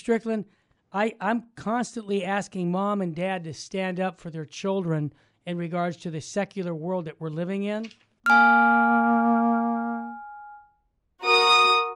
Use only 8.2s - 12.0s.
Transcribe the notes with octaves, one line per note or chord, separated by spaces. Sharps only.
A#3 G#5 F6
F#4 A#4 D#6